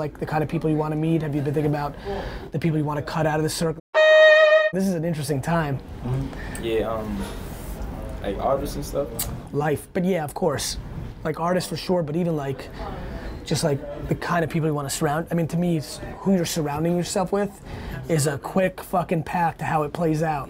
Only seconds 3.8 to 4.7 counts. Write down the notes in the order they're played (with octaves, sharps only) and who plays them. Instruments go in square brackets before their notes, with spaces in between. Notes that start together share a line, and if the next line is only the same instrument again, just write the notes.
[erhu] D#5